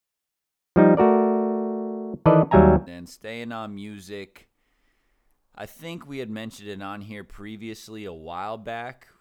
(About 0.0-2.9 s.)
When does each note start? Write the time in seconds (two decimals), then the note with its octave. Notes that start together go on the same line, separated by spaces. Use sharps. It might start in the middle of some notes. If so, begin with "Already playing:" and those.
0.76 F3 G3 D#4
0.97 A3 F#4 A#4 D5
2.26 D#3 E3 A4 B4 D5 D#5
2.51 D#2 F#3 G3 E5 G#5 A#5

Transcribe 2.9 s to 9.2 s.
then staying on music. I think we had mentioned it on here previously a while back